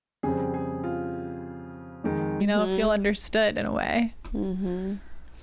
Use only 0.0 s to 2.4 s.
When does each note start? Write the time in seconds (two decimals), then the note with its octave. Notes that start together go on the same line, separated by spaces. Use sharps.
0.23 F2 C#3 G3 C4 G#4
0.54 G#4
0.84 F4
2.04 F2 D#3 G#3